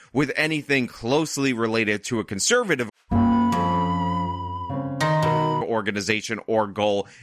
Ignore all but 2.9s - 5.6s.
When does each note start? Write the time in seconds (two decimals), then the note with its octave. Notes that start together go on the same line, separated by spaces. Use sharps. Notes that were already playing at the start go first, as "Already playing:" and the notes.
3.11 F#2 A#3 F4 A#4 G5 B5
3.52 F2 F3 C#4
4.69 C#3 C4
5.00 D#3 D#4 C6
5.22 B2 D#3 A#4 B5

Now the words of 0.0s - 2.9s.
with anything closely related to a conservative